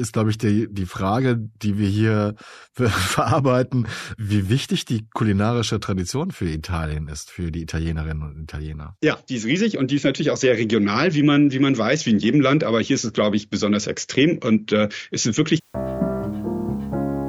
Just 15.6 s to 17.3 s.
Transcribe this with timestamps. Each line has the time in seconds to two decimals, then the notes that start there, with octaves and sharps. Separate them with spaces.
15.74 C2
15.98 C3 G3
16.21 G#2
16.44 F3 A#3
16.68 C#2
16.92 C#3 G#3 C#4 F4